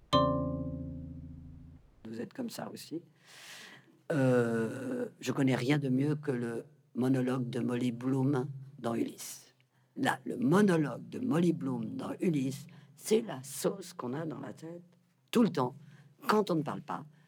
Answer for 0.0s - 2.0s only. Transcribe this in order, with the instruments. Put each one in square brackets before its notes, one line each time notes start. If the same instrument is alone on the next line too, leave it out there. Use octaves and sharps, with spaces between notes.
[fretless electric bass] E2 C#3 C4 [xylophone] D5 C6 D6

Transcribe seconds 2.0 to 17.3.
vous êtes comme ça aussi. Je connais rien de mieux que le monologue de Molly Bloom dans Ulysse. Là, le monologue de Molly Bloom dans Ulysse, c'est la sauce qu'on a dans la tête tout le temps, quand on ne parle pas,